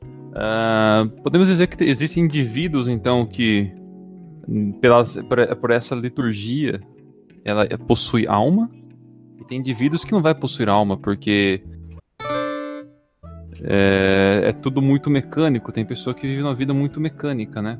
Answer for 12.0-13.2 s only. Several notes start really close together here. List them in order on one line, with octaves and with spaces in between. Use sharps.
A4 D5 D4 C5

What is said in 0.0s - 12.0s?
Ah, podemos dizer que te- existem indivíduos, então, que hum, pela, por, por essa liturgia ela possui alma, e tem indivíduos que não vai possuir alma, porque